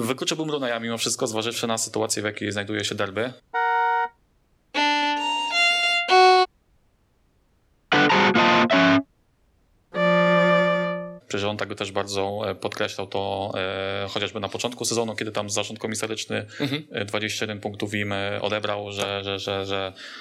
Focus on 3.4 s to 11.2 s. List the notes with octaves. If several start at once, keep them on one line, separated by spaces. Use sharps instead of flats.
A#4 F#5 A#5
D4
A#5
F5
F#4
D4 A4 B4 F#5
G3 F#4 G#4 C5 A5 A#5
A#3 F4 C5 D#5 A5
C#4 C#5 E5
F3 D5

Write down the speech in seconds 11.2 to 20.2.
Przecież on tak też bardzo e, podkreślał to e, chociażby na początku sezonu, kiedy tam zarząd komisaryczny mhm. 21 e, punktów im e, odebrał, że, że, że, że